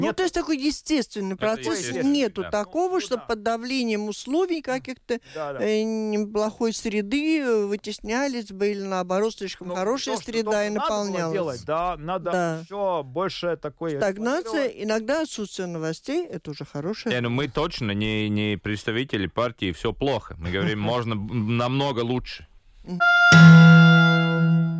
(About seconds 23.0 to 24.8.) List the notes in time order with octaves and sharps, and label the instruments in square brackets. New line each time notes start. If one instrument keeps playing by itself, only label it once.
[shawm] F5
[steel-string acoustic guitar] E3